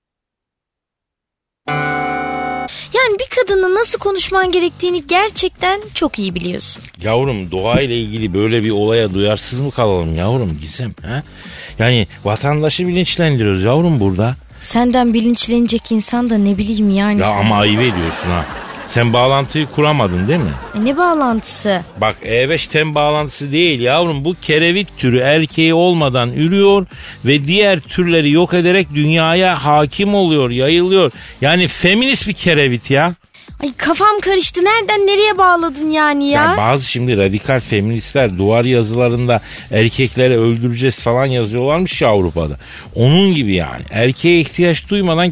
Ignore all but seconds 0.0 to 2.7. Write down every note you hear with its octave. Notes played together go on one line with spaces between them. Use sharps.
D#2 D3 C4 F#5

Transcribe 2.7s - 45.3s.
Yani bir kadınla nasıl konuşman gerektiğini gerçekten çok iyi biliyorsun. Yavrum doğayla ilgili böyle bir olaya duyarsız mı kalalım yavrum Gizem? Ha? Yani vatandaşı bilinçlendiriyoruz yavrum burada. Senden bilinçlenecek insan da ne bileyim yani. Ya ama ayıp ediyorsun ha. Sen bağlantıyı kuramadın değil mi? E ne bağlantısı? Bak E5 ten bağlantısı değil yavrum. Bu kerevit türü erkeği olmadan ürüyor ve diğer türleri yok ederek dünyaya hakim oluyor, yayılıyor. Yani feminist bir kerevit ya. Ay kafam karıştı. Nereden nereye bağladın yani ya? Ya bazı şimdi radikal feministler duvar yazılarında erkekleri öldüreceğiz falan yazıyorlarmış ya Avrupa'da. Onun gibi yani. Erkeğe ihtiyaç duymadan